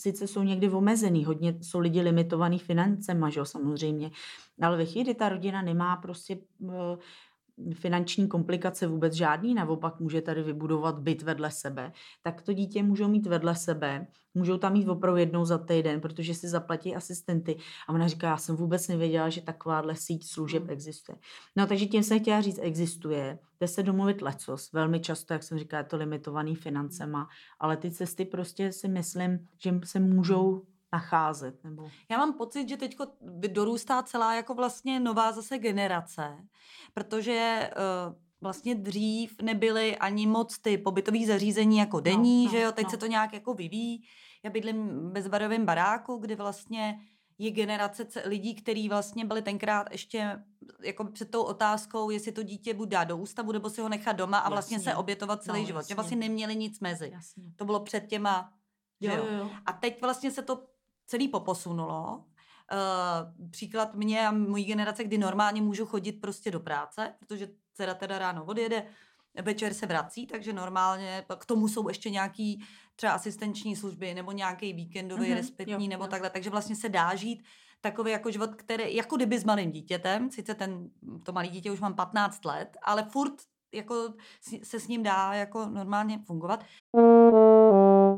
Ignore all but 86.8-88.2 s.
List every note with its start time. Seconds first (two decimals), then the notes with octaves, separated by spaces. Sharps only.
86.95 A#3
87.32 A3
87.71 G3